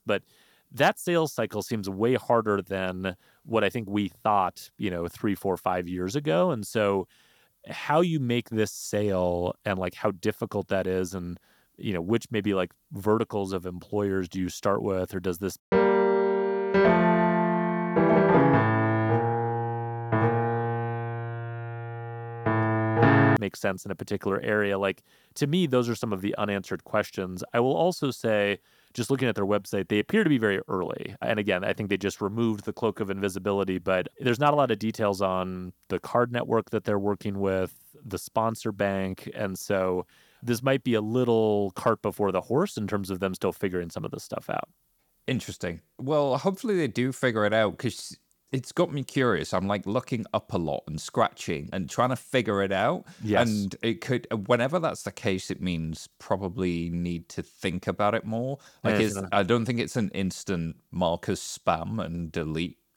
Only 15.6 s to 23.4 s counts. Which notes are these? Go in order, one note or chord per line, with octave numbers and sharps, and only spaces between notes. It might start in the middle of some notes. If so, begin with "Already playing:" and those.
G3 A#3
G3
F3 A3
E3 G3
A3
E3 G3
F3
C#3 E3
A2
A#2
A2
A#2
A2
A#2
A2 C#3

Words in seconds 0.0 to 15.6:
But that sales cycle seems way harder than what I think we thought, you know, three, four, five years ago. And so, how you make this sale and like how difficult that is, and you know, which maybe like verticals of employers do you start with, or does this